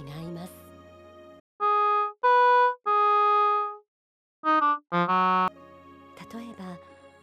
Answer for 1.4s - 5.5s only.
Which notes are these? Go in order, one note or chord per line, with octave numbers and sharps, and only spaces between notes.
G#4
B4
G#4
D#4
D4
F3
F#3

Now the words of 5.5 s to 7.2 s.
例えば